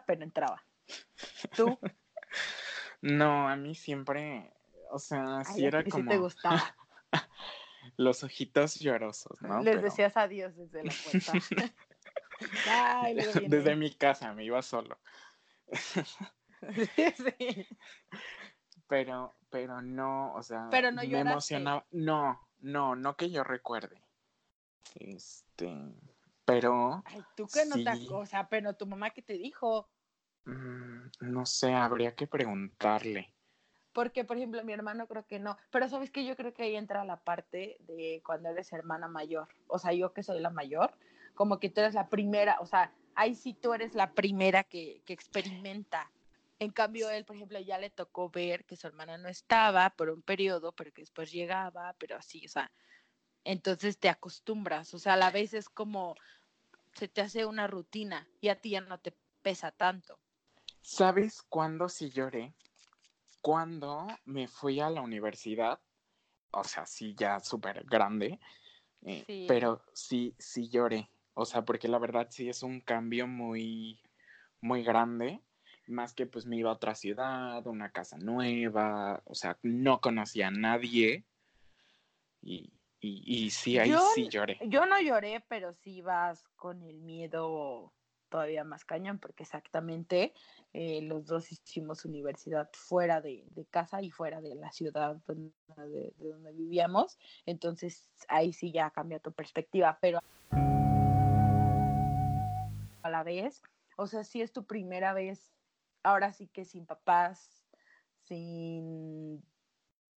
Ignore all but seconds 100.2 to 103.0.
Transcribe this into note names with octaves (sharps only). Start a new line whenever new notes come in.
G#1 C#2 G#2 C#3 F#5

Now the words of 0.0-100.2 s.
pero entraba. ¿Tú? No, a mí siempre, o sea, sí Ay, a era ti sí como te gustaba. los ojitos llorosos, ¿no? Les Pero decías adiós desde la puerta. Ay, desde mi casa me iba solo. sí. Pero, pero no, o sea, Pero no me lloraste. emocionaba. No, no, no que yo recuerde. Este, pero Ay, tú que no Sí. sea, pero tu mamá que te dijo, mm, no sé, habría que preguntarle. Porque por ejemplo mi hermano creo que no, pero sabes que yo creo que ahí entra la parte de cuando eres hermana mayor, o sea, yo que soy la mayor, como que tú eres la primera, o sea, ahí sí tú eres la primera que, que experimenta. En cambio, él, por ejemplo, ya le tocó ver que su hermana no estaba por un periodo, pero que después llegaba, pero así, o sea, entonces te acostumbras, o sea, a la vez es como se te hace una rutina y a ti ya no te pesa tanto. ¿Sabes cuándo sí lloré? Cuando me fui a la universidad, o sea, sí, ya súper grande, eh, Sí. pero sí, sí lloré. O sea, porque la verdad sí es un cambio muy, muy grande. Más que pues me iba a otra ciudad, una casa nueva, o sea, no conocía a nadie. Y, y, y sí, ahí Yo- sí lloré. Yo no lloré, pero sí vas con el miedo todavía más cañón, porque exactamente eh, los dos hicimos universidad fuera de, de casa y fuera de la ciudad donde- de, de donde vivíamos. Entonces ahí sí ya cambia tu perspectiva, pero